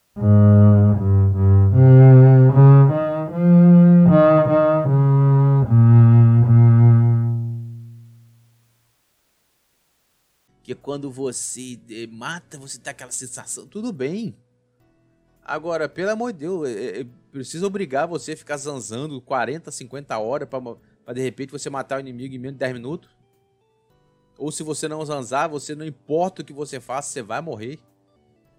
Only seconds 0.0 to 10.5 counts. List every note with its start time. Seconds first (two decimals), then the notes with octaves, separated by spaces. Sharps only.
0.19 G#2
0.96 G2
1.35 G2
1.75 C3
2.53 C#3
2.92 D#3
3.32 F3
4.10 D#3
4.49 D#3
4.89 C#3
5.67 A#2
6.46 A#2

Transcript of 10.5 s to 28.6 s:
que quando você é, mata, você tem aquela sensação. Tudo bem. Agora, pelo amor de Deus, é, é, precisa obrigar você a ficar zanzando 40, 50 horas para de repente você matar o inimigo em menos de 10 minutos? Ou se você não zanzar, você não importa o que você faça, você vai morrer.